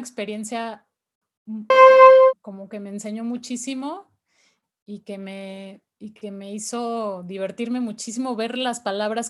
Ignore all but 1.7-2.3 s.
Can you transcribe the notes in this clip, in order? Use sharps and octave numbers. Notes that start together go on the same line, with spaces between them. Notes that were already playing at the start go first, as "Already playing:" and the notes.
Already playing: C5